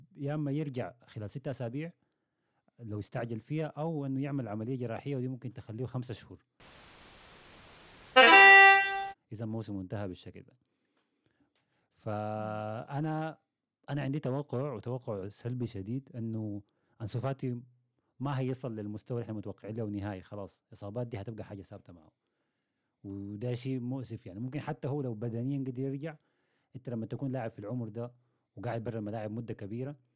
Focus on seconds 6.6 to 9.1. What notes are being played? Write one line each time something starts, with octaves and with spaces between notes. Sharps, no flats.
C4
A#3
E4
G4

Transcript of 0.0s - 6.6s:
يا إما يرجع خلال ستة أسابيع لو استعجل فيها أو إنه يعمل عملية جراحية ودي ممكن تخليه خمسة شهور